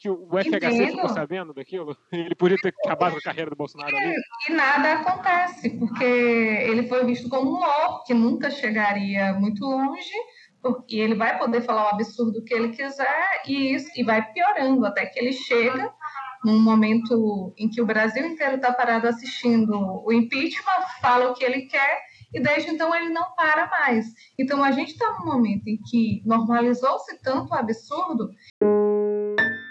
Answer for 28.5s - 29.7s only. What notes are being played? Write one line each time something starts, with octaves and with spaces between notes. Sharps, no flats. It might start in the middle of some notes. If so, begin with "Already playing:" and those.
G#3
A6